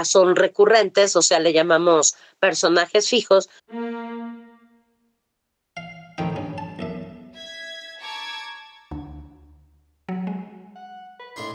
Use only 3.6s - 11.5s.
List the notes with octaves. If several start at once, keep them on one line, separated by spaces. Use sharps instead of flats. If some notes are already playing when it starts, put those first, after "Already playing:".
A#3
F5
F2 A2 D#3 D#4 G5
G2 C#4
A5
B1 F#2 E5
E5 G#6 B6
A5 A#5 C#6 D6 E6 G#6
D2
F#3
G#3
F#5
B4
A2 G#3 D4 C6